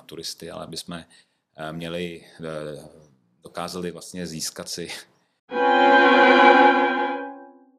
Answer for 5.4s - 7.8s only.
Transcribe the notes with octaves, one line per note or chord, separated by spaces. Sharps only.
C4 C#4 F4 B4 G5 G#5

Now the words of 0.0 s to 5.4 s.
turisty, ale aby jsme měli, dokázali vlastně získat si